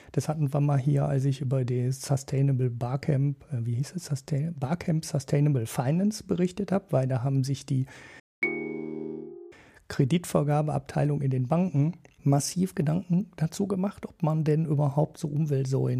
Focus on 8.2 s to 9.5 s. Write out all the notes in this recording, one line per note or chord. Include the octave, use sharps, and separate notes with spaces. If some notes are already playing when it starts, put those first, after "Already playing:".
D#2 F4 G4 G#4 C#7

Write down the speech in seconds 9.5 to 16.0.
Kreditvergabeabteilung in den Banken massiv Gedanken dazu gemacht, ob man denn überhaupt so Umweltsäulen